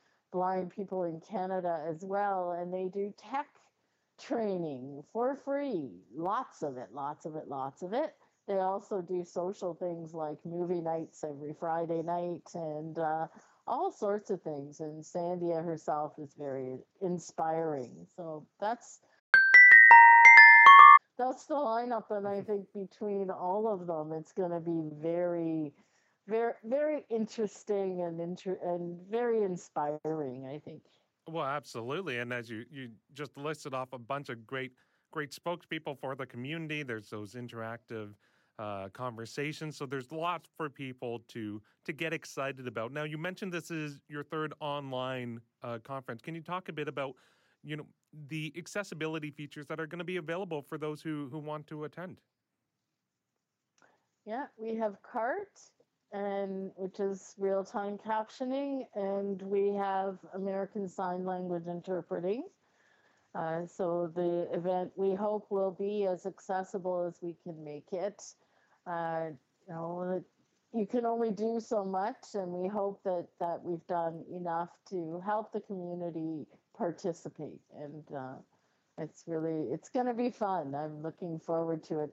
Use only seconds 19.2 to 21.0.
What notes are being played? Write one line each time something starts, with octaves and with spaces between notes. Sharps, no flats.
G6
B6
A#6
A#5
C7
A6
C#6
D6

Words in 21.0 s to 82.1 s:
that's the lineup, and I think between all of them, it's going to be very, very, very interesting and inter- and very inspiring. I think. Well, absolutely. And as you, you just listed off a bunch of great great spokespeople for the community, there's those interactive uh, conversations. So there's lots for people to to get excited about. Now, you mentioned this is your third online uh, conference. Can you talk a bit about you know the accessibility features that are going to be available for those who who want to attend? Yeah, we have CART, and which is real time captioning, and we have American Sign Language interpreting. Uh, so the event we hope will be as accessible as we can make it. Uh, you know, you can only do so much, and we hope that that we've done enough to help the community participate. And uh, it's really it's going to be fun. I'm looking forward to it.